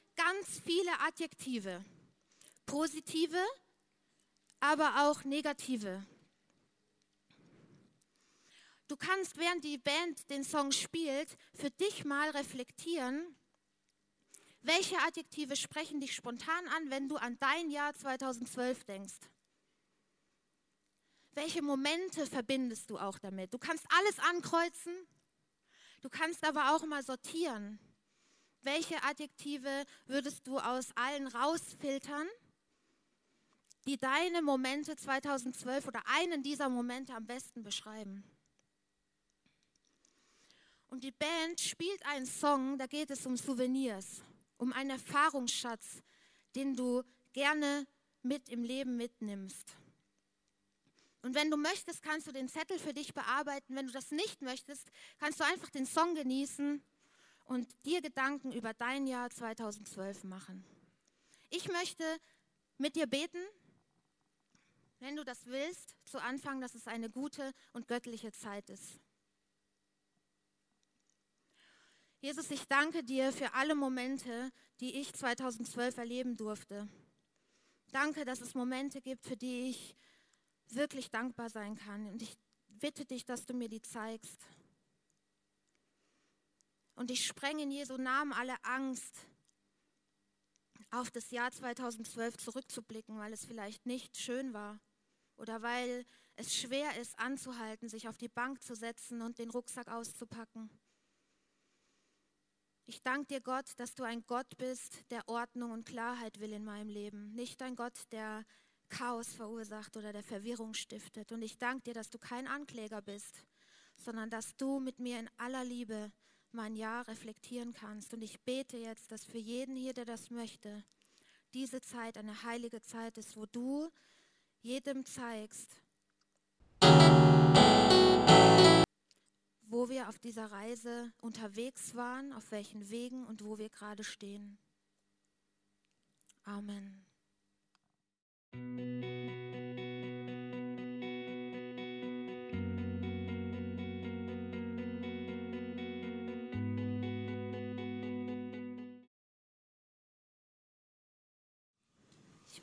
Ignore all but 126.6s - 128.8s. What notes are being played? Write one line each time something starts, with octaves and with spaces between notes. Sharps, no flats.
D#2 C#3 F#3 G#4
E4
B1 A2 G#3
F#4
A1 A2 F#3 A3
F#4
E4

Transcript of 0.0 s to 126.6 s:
ganz viele Adjektive positive, aber auch negative. Du kannst, während die Band den Song spielt, für dich mal reflektieren, welche Adjektive sprechen dich spontan an, wenn du an dein Jahr 2012 denkst? Welche Momente verbindest du auch damit? Du kannst alles ankreuzen, du kannst aber auch mal sortieren. Welche Adjektive würdest du aus allen rausfiltern, die deine Momente 2012 oder einen dieser Momente am besten beschreiben? Und die Band spielt einen Song, da geht es um Souvenirs, um einen Erfahrungsschatz, den du gerne mit im Leben mitnimmst. Und wenn du möchtest, kannst du den Zettel für dich bearbeiten. Wenn du das nicht möchtest, kannst du einfach den Song genießen und dir Gedanken über dein Jahr 2012 machen. Ich möchte mit dir beten, wenn du das willst, zu Anfang, dass es eine gute und göttliche Zeit ist. Jesus, ich danke dir für alle Momente, die ich 2012 erleben durfte. Danke, dass es Momente gibt, für die ich wirklich dankbar sein kann. Und ich bitte dich, dass du mir die zeigst. Und ich sprenge in Jesu Namen alle Angst, auf das Jahr 2012 zurückzublicken, weil es vielleicht nicht schön war oder weil es schwer ist, anzuhalten, sich auf die Bank zu setzen und den Rucksack auszupacken. Ich danke dir, Gott, dass du ein Gott bist, der Ordnung und Klarheit will in meinem Leben. Nicht ein Gott, der Chaos verursacht oder der Verwirrung stiftet. Und ich danke dir, dass du kein Ankläger bist, sondern dass du mit mir in aller Liebe mein Jahr reflektieren kannst. Und ich bete jetzt, dass für jeden hier, der das möchte, diese Zeit eine heilige Zeit ist, wo du jedem zeigst,